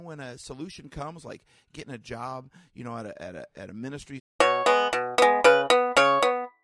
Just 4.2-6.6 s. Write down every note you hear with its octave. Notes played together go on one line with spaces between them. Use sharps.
B2 C#5
G#3 B3
B2
G#3 B3
C#3 B4
B3
C#3 C#5
B3